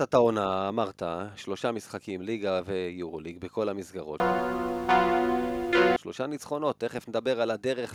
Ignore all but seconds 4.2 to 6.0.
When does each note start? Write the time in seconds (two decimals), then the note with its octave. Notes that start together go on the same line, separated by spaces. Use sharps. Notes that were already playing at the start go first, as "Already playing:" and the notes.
Already playing: F#3 B3 F4
4.89 F#3 B3 F4
5.73 F#3 B3 F4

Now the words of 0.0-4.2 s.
את העונה, אמרת, שלושה משחקים, ליגה ויורו ליג בכל המסגרות,